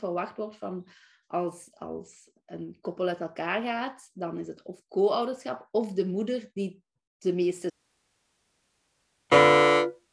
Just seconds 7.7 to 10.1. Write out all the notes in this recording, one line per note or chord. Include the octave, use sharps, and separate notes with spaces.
D3 F4 B4 D5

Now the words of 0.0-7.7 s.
verwacht wordt van als, als een koppel uit elkaar gaat, dan is het of co-ouderschap of de moeder die de meeste